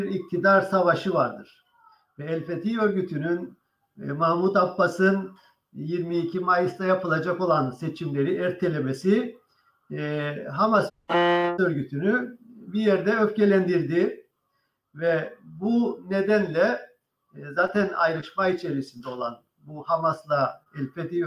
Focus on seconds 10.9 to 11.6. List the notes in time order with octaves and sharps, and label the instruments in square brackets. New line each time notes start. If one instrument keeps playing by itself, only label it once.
[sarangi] F3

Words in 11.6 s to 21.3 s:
örgütünü bir yerde öfkelendirdi ve bu nedenle e, zaten ayrışma içerisinde olan bu Hamas'la El Fethi